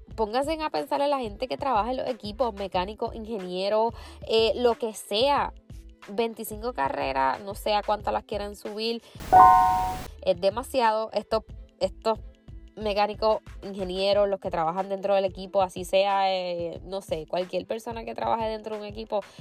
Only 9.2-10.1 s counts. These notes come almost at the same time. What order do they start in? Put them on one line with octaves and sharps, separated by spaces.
F#5 A#5 C6